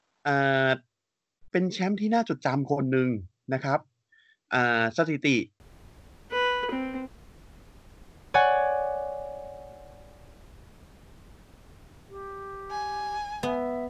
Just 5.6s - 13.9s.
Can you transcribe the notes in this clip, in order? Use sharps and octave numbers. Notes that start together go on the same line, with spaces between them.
B4
C4
C#5 D5 F#5 G#5
G4
G#5
B3 E5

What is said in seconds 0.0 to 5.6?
อ่าเป็นแชมป์ที่น่าจดจำคนหนึ่งนะครับอ่าสถิติ